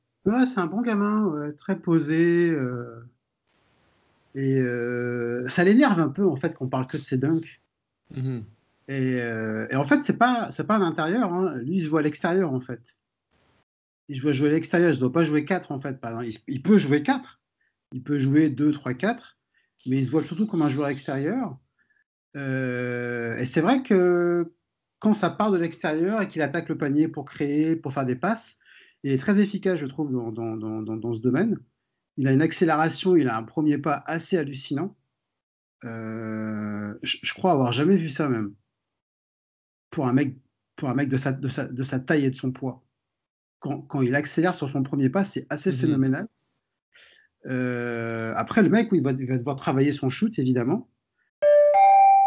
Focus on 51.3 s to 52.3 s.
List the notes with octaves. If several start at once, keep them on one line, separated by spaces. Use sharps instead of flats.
D5
G5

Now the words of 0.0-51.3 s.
Ouais, c'est un bon gamin, très posé. Euh, et euh, ça l'énerve un peu en fait qu'on parle que de ses dunks. Mm-hmm. et, en fait, c'est pas c'est pas à l'intérieur. Hein. Lui, il se voit à l'extérieur en fait. Il se voit jouer à l'extérieur. Il ne doit pas jouer 4 en fait. Il, il, peut jouer 4. Il peut jouer 2, 3, 4 mais il se voit surtout comme un joueur extérieur. Euh, et c'est vrai que quand ça part de l'extérieur et qu'il attaque le panier pour créer, pour faire des passes, il est très efficace, je trouve, dans, dans, dans, dans ce domaine. Il a une accélération, il a un premier pas assez hallucinant. Euh, je, crois avoir jamais vu ça même. Pour un mec, pour un mec de, sa, de, sa, de sa taille et de son poids. Quand, quand il accélère sur son premier pas, c'est assez mhm. phénoménal. Euh, après, le mec, il, va, devoir travailler son shoot, évidemment.